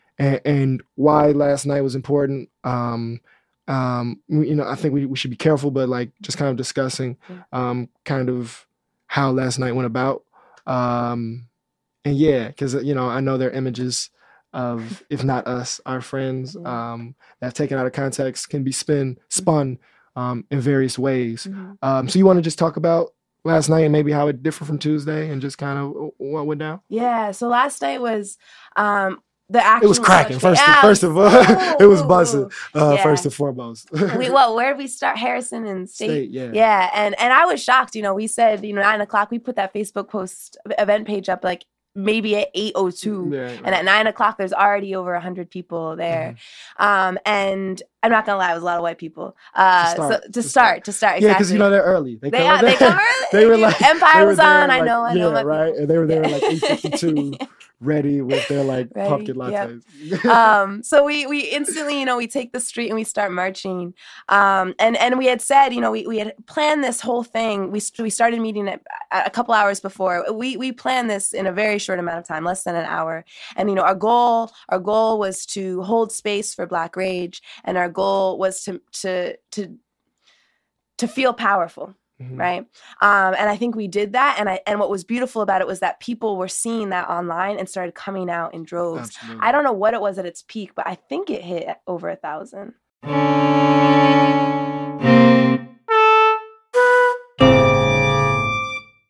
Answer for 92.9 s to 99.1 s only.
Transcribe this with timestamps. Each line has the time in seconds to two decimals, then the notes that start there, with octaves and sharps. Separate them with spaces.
93.06 D3 C#4
95.00 C3 A#3 C4
95.90 A4
96.74 B4
97.41 G1 A2 C#3 C4 D6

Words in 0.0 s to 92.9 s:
and, and why last night was important. Um, um, you know, I think we, we should be careful, but like just kind of discussing, um, kind of how last night went about. Um, and yeah, because you know, I know there are images of, if not us, our friends, um, that taken out of context can be spin spun, um, in various ways. Mhm. Um, so you want to just talk about last night and maybe how it differed from Tuesday and just kind of what went down? Yeah. So last night was um the action. It was cracking. much- First, Yeah, first of all, it was ooh, buzzing. Uh, Yeah. First and foremost. we well, where did we start? Harrison and State. State, yeah. Yeah, and and I was shocked. You know, we said you know nine o'clock. We put that Facebook post event page up like maybe at eight oh two, Yeah, and at nine o'clock there's already over hundred people there. Um, and I'm not gonna lie, it was a lot of white people. Uh, Mm-hmm. start, so to to start, to start, yeah, because you know they're early. They, they, come, are, they come early. They were like Empire was on. I know, I know, yeah, my right. people. And they were there like eight fifty two, ready with their like Ready, pumpkin yep. lattes. um so we we instantly you know we take the street and we start marching. Um and and we had said you know we, we had planned this whole thing. We we started meeting at a couple hours before. We we planned this in a very short amount of time less than an hour. And you know our goal our goal was to hold space for black rage and our goal was to to to to feel powerful Mhm. right um, and i think we did that and i and what was beautiful about it was that people were seeing that online and started coming out in droves Absolutely. i don't know what it was at its peak but i think it hit over a thousand